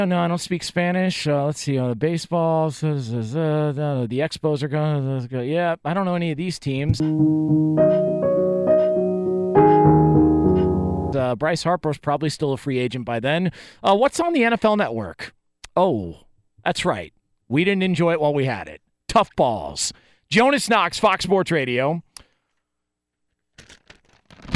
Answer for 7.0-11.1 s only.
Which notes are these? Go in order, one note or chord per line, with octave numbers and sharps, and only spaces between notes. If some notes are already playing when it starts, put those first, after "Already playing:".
Already playing: D#3
D#3
D#3
F#3 D#5
D#4
C#5
F#3
D#4 D#5
F#3
F#3
D#3 G#4 G#5
D#2
D#2
F#2
F#2